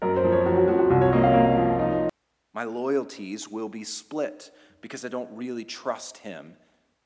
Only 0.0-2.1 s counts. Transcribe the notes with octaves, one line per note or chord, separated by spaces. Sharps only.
F#2 A#4
C5
F3
C#5
F3 F#4
F#4
F3 F#4
F#4
C2 F#4
C#5
A#3 D#5
F5
A#3
F3
D#4